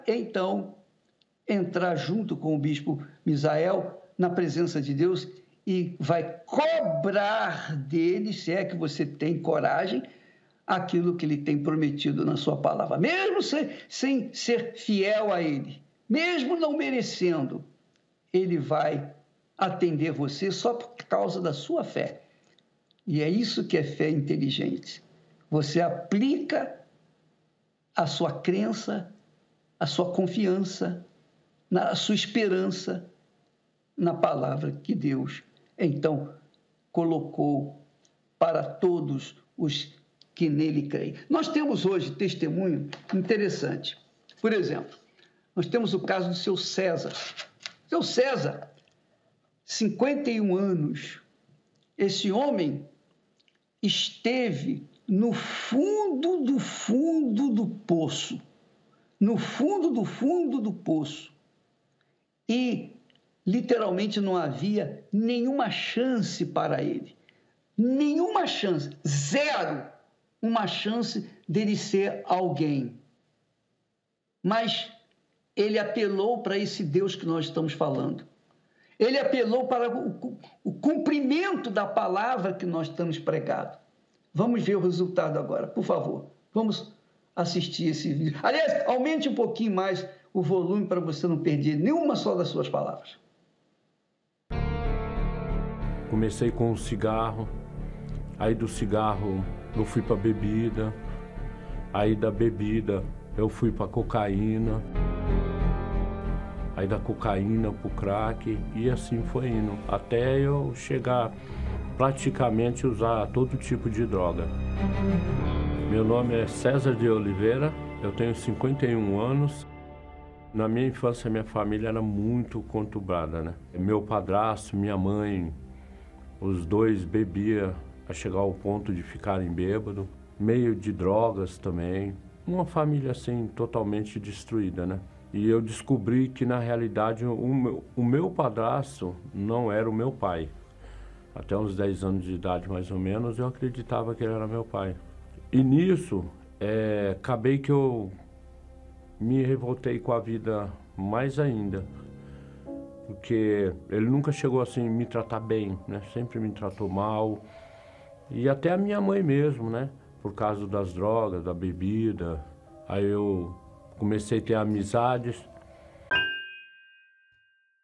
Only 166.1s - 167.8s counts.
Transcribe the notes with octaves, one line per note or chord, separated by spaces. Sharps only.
G6 D#7 F7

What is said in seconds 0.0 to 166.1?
então entrar junto com o bispo Misael na presença de Deus e vai cobrar dele, se é que você tem coragem, aquilo que ele tem prometido na sua palavra, mesmo sem, sem ser fiel a ele, mesmo não merecendo, ele vai atender você só por causa da sua fé. E é isso que é fé inteligente. Você aplica a sua crença, a sua confiança, a sua esperança na palavra que Deus então colocou para todos os que nele creem. Nós temos hoje testemunho interessante. Por exemplo, nós temos o caso do seu César. Seu César, 51 anos, esse homem esteve no fundo do fundo do poço. No fundo do fundo do poço. E literalmente não havia nenhuma chance para ele. Nenhuma chance, zero, uma chance dele ser alguém. Mas ele apelou para esse Deus que nós estamos falando. Ele apelou para o, cumprimento da palavra que nós estamos pregando. Vamos ver o resultado agora, por favor. Vamos assistir esse vídeo. Aliás, aumente um pouquinho mais o volume para você não perder nenhuma só das suas palavras. Comecei com o cigarro, aí do cigarro eu fui para bebida, aí da bebida eu fui para cocaína, aí da cocaína pro crack e assim foi indo, até eu chegar praticamente usar todo tipo de droga. Meu nome é César de Oliveira, eu tenho 51 anos. Na minha infância, minha família era muito conturbada, né? Meu padrasto, minha mãe, os dois bebiam a chegar ao ponto de ficarem bêbados, meio de drogas também. Uma família assim totalmente destruída, né? E eu descobri que na realidade o meu, o meu padrasto não era o meu pai. Até uns 10 anos de idade mais ou menos eu acreditava que ele era meu pai. E nisso, é, acabei que eu me revoltei com a vida mais ainda porque ele nunca chegou assim me tratar bem, né? Sempre me tratou mal. E até a minha mãe mesmo, né? por causa das drogas, da bebida. Aí eu comecei a ter amizades,